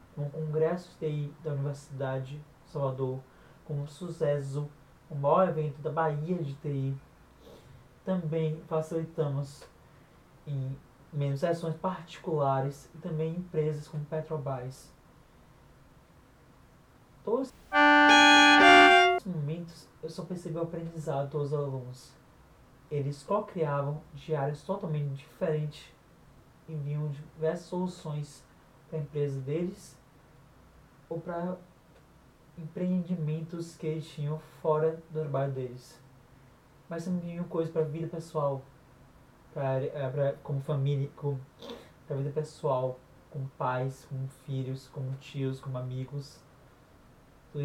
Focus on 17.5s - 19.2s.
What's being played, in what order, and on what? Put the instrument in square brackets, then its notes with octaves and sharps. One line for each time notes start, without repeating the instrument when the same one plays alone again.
[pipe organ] D4 [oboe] G5
[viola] G#5
[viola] F#4 F5 [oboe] G5